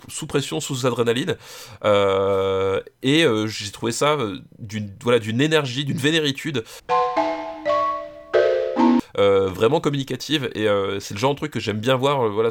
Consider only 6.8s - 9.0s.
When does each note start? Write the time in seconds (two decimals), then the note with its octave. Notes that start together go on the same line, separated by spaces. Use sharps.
6.89 B4 F#5 A5 C6
7.16 D#4 E5 G#5 A5
7.66 D5 E5 C#6
8.34 F#4 A4 A#4 C5 D5 E5
8.76 B3 C#4 D#4 E4 A5 A#5